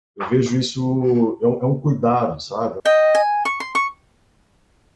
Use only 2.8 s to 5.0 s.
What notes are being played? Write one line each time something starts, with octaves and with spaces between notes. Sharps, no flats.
D#5 G5
G#5
C#6
C6
C#6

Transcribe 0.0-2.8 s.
Eu vejo isso, é um, é um cuidado, sabe?